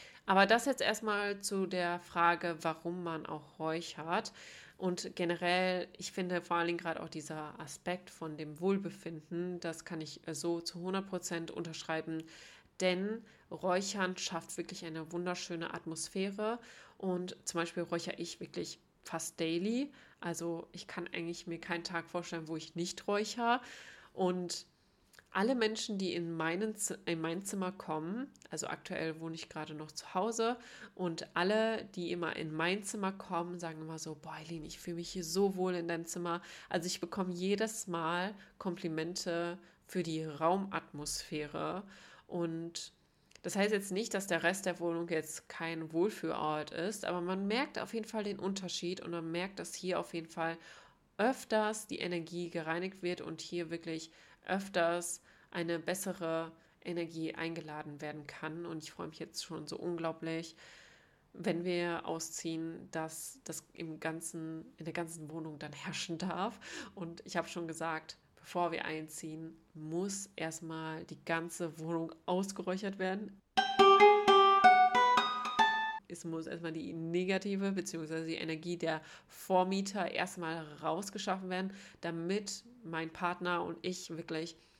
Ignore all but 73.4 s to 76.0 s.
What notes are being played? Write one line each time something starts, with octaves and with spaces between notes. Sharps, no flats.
G5
G4
G#4
G4
F#5
B4
D#6
D#6
A5